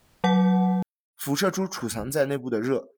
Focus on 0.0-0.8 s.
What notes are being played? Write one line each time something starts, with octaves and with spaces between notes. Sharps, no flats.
F#3 F#5